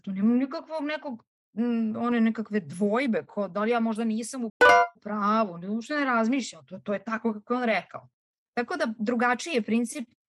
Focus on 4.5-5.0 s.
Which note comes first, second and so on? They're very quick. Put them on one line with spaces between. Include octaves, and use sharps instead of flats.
B4 D5 F5